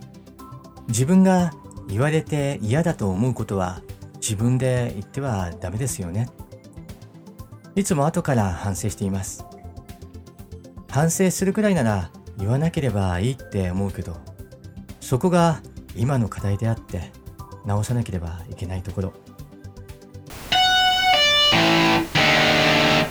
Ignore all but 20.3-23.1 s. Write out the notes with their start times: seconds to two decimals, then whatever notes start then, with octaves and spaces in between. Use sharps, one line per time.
20.52 F#5
21.14 D5
21.52 A2 E3
22.15 D#2 D3